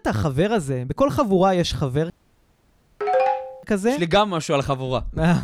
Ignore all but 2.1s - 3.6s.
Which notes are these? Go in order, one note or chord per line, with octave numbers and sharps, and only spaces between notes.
G#4
F#5
C5
G5
G#5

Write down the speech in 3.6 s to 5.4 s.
כזה. יש לי גם משהו על חבורה.